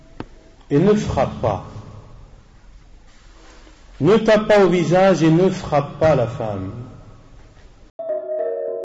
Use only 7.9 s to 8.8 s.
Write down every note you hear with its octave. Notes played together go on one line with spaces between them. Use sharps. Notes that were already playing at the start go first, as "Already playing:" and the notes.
E5
F#4 D#5
A#4 C#5 E5
F#4